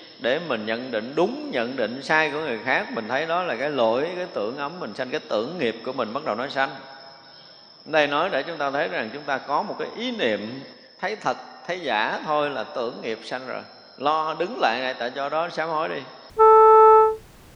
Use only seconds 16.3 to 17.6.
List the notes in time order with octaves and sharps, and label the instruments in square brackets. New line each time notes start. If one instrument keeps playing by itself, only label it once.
[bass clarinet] A4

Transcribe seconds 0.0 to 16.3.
để mình nhận định đúng, nhận định sai của người khác, mình thấy đó là cái lỗi, cái tưởng ấm, mình sanh cái tưởng nghiệp của mình bắt đầu nó sanh đây nói để chúng ta thấy rằng chúng ta có một cái ý niệm thấy thật, thấy giả thôi là tưởng nghiệp sanh rồi. Lo đứng lại ngay tại chỗ đó, sám hối đi.